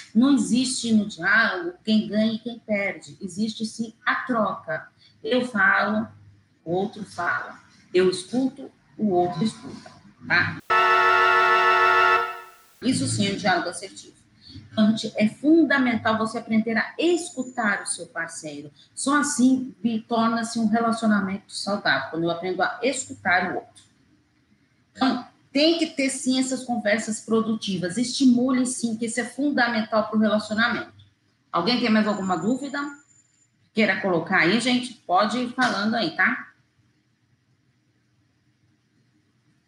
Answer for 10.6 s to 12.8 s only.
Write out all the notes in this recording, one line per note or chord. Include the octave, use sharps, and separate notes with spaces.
F#4 A#4 E5 F5 A5 E6